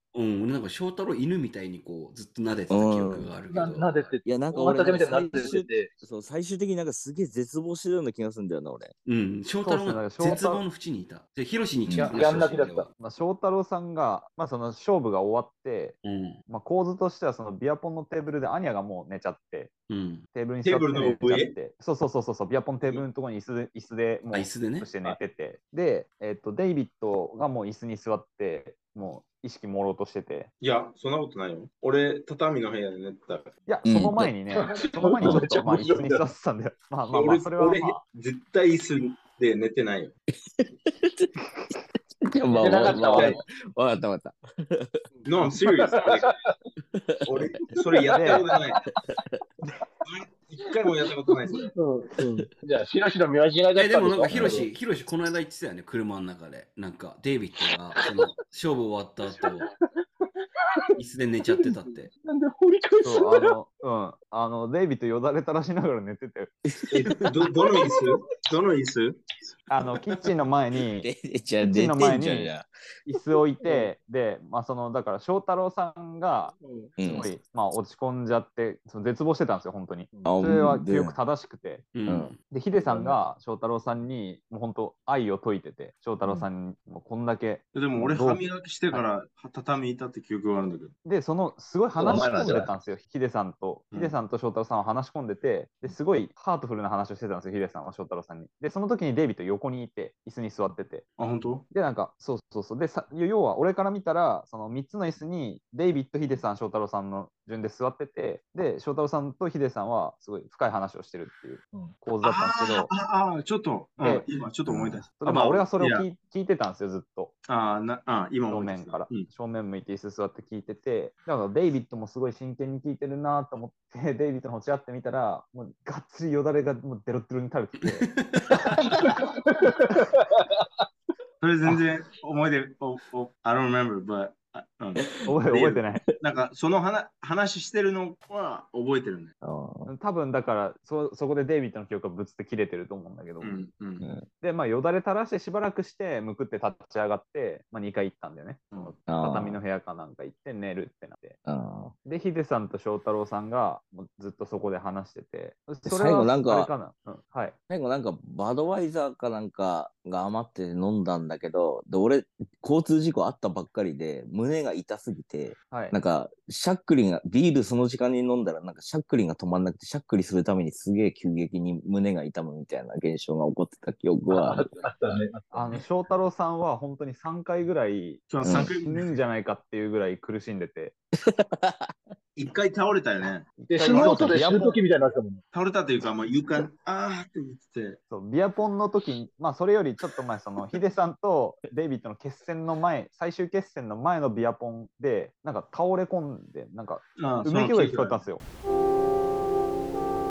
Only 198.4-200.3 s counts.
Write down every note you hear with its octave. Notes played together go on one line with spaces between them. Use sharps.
F#2 C#3 F3 F4 G4
G4 A4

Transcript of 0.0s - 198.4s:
うん、俺なんか翔太郎犬みたいにこうずっと撫でてた記憶があるけど。な、撫でていや、なんか大俺型みたいになって最終て、そう、最終的になんかすげえ絶望してるような気がするんだよな、俺。うん、翔太郎が絶望の淵にいた。で、ヒロシに聞きましたやん泣きだったまあ、翔太郎さんが、まあ、その勝負が終わって、うん、まあ、構図としてはそのビアポンのテーブルでアニャがもう寝ちゃって、うん。テーブルに座って寝ちゃ上って、そうそうそうそう、ビアポンのテーブルのところに椅子で、椅子でもうあ、椅子でねそ。して寝てて、で、えっと、デイビッドがもう椅子に座って、もう意識朦朧としてて、いや、そんなことないよ。俺、畳の部屋で寝てた。いや、うんその前にね、その前にちょっと、まあ、椅子に座ってたんだよ。まあまあま俺あ、それは俺まあ、絶対椅子で寝てないよ。いや、ま寝なかったわわかったわかった。No, I'm serious. 俺、それやったことない。一回もやったことないです。じゃあ、しらしら見間違いだったえ、でもなんかヒロシ、ヒロシこの間言ってたよね、車の中で。なんか、デイビッドが、その、勝負終わった後、椅子で寝ちゃってたって。なんで掘り返すそう、あの、うん、あの、デイビッドよだれ垂らしながら寝てて、え、ど、どの椅子？どの椅子？あの、キッチンの前に、で、じゃあ寝てんじゃん、じゃあ。椅子置いて、で、まあ、その、だから、翔太郎さんが、うんすご。い、まあ、落ち込んじゃって、その絶望してたんですよ、本当に。あそれは記で憶正しくて。で、ヒデさんが翔太郎さんに、もう本当、愛を解いてて、翔太郎さんに、もうこんだけ。でも俺、歯磨きしてから畳いたって記憶があるんだけど。で、その、すごい話し込んでたんですよ、ヒデさんと。うんヒデさんと翔太郎さんは話し込んでて、ですごいハートフルな話をしてたんですよ、ヒデさんは翔太郎さんに。で、その時にデイビッド横にいて、椅子に座ってて。あ、本当？で、なんか、そうそうそう。で、さ要は、俺から見たら、その3つの椅子に、デイビッド、ヒデさん、翔太郎さんの順で座ってて、で、翔太郎さんとヒデさんは、すごい深い話をしてるっていううん。構図だったんですけど、ああ、ちょっと、うんで今ちょっと思い出した。まあ俺はそれを聞い聞いてたんですよ、ずっと。ああ、な、あ今正思い出した。面から、うん。正面向いて椅子座って聞いてて、だからデイビッドもすごい真剣に聞いてるなと思って、 デイビッドの方ちらってみたら、もうがっつりよだれがもうデロッデロに垂れてて、それ全然思い出、お、お、I don't remember, but, あうん、覚え覚えてない。なんか、その話、話してるのは覚えてるね。多分だからそ、そこでデイビッドの記憶がぶつって切れてると思うんだけど、うん、うん。で、まあ、よだれ垂らしてしばらくして、むくって立ち上がって、まあ、2回行ったんだよね。うん畳の部屋かなんか行って寝るってなって。あで、ヒデさんと翔太郎さんがもうずっとそこで話してて、そ最後なんかかな、うん、はい。最後なんかバドワイザーかなんかが余って飲んだんだけど、で、俺、交通事故あったばっかりで、胸が痛すぎて、はいなんか、シャックリンが、ビールその時間に飲んだら、なんかシャックリンが止まんなくて、シャックリするためにすげえ急激に胸が痛むみたいな現象が起こってた記憶はあ ある。あったね。あの翔太郎さんは本当に3回ぐらい今日うん3回死ぬんじゃないかっていうぐらい苦しんでて。一回倒れたよね。で、スノートで死ぬ時みたいになってたもんね。倒れたというか、もう床に、あーって言ってて、そうビアポンの時に、まあそれよりちょっと前、その ヒデさんとデイビッドの決戦の前、最終決戦の前のビアポンで、なんか倒れ込んで、なんかあうめき声聞こえたんですよ。